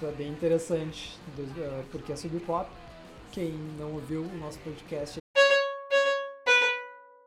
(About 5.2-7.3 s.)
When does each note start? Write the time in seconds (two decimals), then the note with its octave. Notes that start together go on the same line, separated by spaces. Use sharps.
5.36 C#5
5.91 C#5
6.47 B4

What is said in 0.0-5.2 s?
é bem interessante, eh, porque a Sub Pop, quem não ouviu o nosso podcast